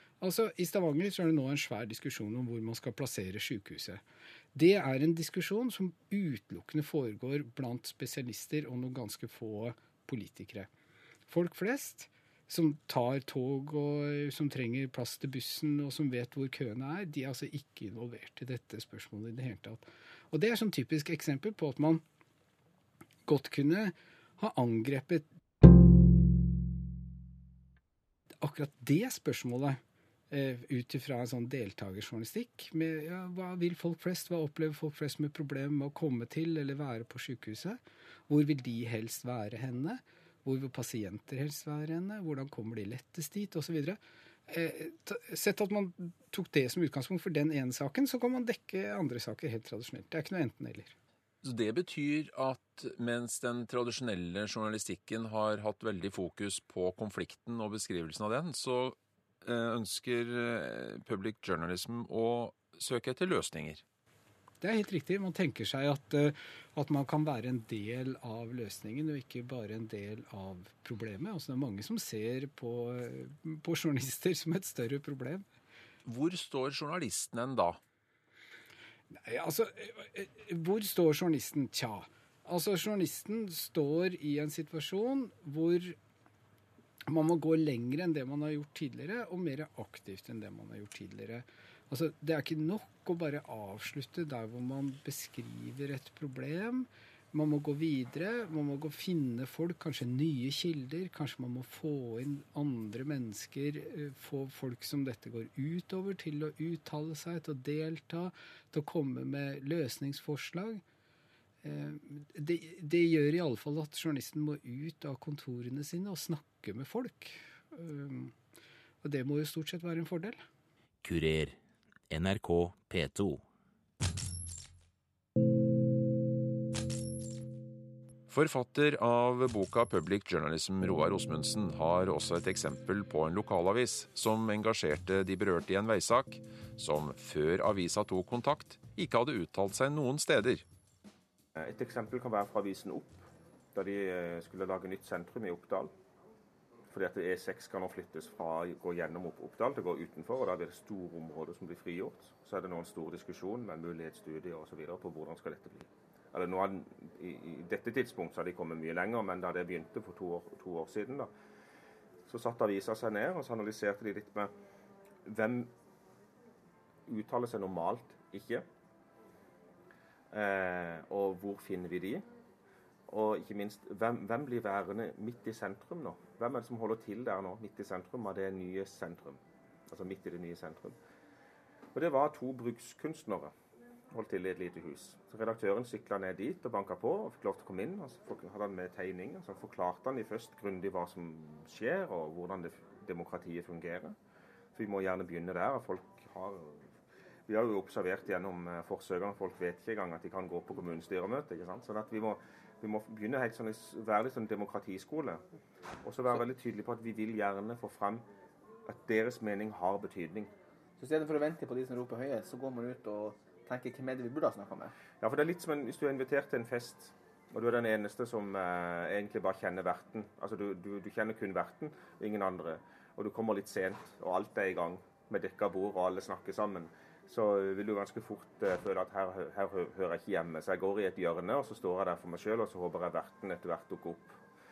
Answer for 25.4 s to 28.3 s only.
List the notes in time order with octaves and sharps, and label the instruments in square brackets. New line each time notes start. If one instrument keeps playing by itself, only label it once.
[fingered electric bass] C2 F3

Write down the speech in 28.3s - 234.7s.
akkurat det spørsmålet eh, ut ifra en sånn deltakerjournalistikk. Med ja, hva vil folk flest, hva opplever folk flest med problemer med å komme til eller være på sykehuset? Hvor vil de helst være henne? Hvor vil pasienter helst være henne? Hvordan kommer de lettest dit? Osv. Eh, sett at man tok det som utgangspunkt for den ene saken, så kan man dekke andre saker helt tradisjonelt. Det er ikke noe enten-eller. Så Det betyr at mens den tradisjonelle journalistikken har hatt veldig fokus på konflikten og beskrivelsen av den, så eh, ønsker eh, public journalism å søke etter løsninger. Det er helt riktig. Man tenker seg at, eh, at man kan være en del av løsningen, og ikke bare en del av problemet. Altså, det er mange som ser på, eh, på journalister som et større problem. Hvor står journalisten hen da? Nei, altså, eh, Hvor står journalisten? Tja. Altså, Journalisten står i en situasjon hvor man må gå lenger enn det man har gjort tidligere, og mer aktivt enn det man har gjort tidligere. Altså, Det er ikke nok å bare avslutte der hvor man beskriver et problem. Man må gå videre, man må gå finne folk, kanskje nye kilder. Kanskje man må få inn andre mennesker, eh, få folk som dette går utover, til å uttale seg, til å delta, til å komme med løsningsforslag. Eh, Det, det gjør fall at journalisten må ut av kontorene sine og snakke med folk. Um, Og det må jo stort sett være en fordel. Kurer. NRK P2. Forfatter av boka Public Journalism, Roar Osmundsen, har også et eksempel på en lokalavis som engasjerte de berørte i en veisak, som før avisa tok kontakt, ikke hadde uttalt seg noen steder. Et eksempel kan være fra avisen Opp, da de eh, skulle lage nytt sentrum i Oppdal. Fordi at E6 skal nå flyttes fra å gå gjennom Oppdal til å gå utenfor, og da blir det store områder som blir frigjort. Så er det nå en stor diskusjon med mulighetsstudier osv. på hvordan skal dette bli. eller nå er, i, I dette tidspunkt så har de kommet mye lenger, men da det begynte for to år, to år siden, da, så satte avisa seg ned og så analyserte de litt med hvem uttaler seg normalt ikke, eh, og hvor finner vi de? Og ikke minst, hvem, hvem, blir værende midt i sentrum nå? Hvem er det som holder til der nå, midt i sentrum av det nye sentrum? Altså midt i det nye sentrum. Og det var to brukskunstnere holdt til i et lite hus. Så Redaktøren sykla ned dit og banka på og fikk lov til å komme inn. og Så hadde han med tegninger. Så forklarte han de først grundig hva som skjer og hvordan det, demokratiet fungerer. For Vi må gjerne begynne der. Folk har, vi har jo observert gjennom eh, forsøkene folk vet ikke engang at de kan gå på kommunestyremøte. ikke sant? Sånn at vi må, vi må begynne helt sånn, være litt sånn demokratiskole. Og så være veldig tydelig på at vi vil gjerne få frem at deres mening har betydning. Så i stedet for å vente på de som roper høyest, så går man ut og tenker hvem er det vi burde ha snakka med? Ja, for det er litt som en, hvis du er invitert til en fest, og du er den eneste som eh, egentlig bare kjenner verten. Altså du, du, du, kjenner kun verten, og ingen andre. Og du kommer litt sent, og alt er i gang med dekka bord, og alle snakker sammen. Så vil du ganske fort eh, føle at her, her, hører jeg ikke hjemme. Så jeg går i et hjørne, og så står jeg der for meg sjøl, og så håper jeg verten etter hvert dukker opp.